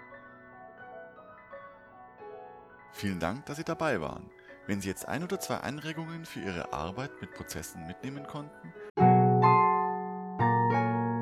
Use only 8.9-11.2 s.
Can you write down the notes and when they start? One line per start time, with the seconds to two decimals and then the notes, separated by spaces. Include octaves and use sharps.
8.97 B2 F#3 F#4 G#4
9.42 A5 C6 D#6
10.39 A#2 A#5 A6
10.70 A#4 C#5 G#5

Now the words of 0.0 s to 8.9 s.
Vielen Dank, dass Sie dabei waren. Wenn Sie jetzt ein oder zwei Anregungen für Ihre Arbeit mit Prozessen mitnehmen konnten,